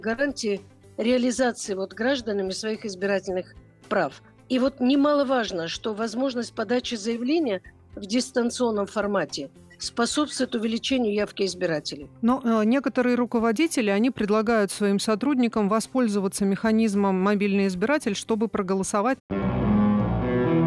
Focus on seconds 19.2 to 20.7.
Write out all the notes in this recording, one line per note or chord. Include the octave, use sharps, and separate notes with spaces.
G2
B1
G#2
A#1
B2
E3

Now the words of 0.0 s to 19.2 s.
гарантии реализации вот гражданами своих избирательных прав. И вот немаловажно, что возможность подачи заявления в дистанционном формате способствует увеличению явки избирателей. Но э, некоторые руководители, они предлагают своим сотрудникам воспользоваться механизмом мобильный избиратель, чтобы проголосовать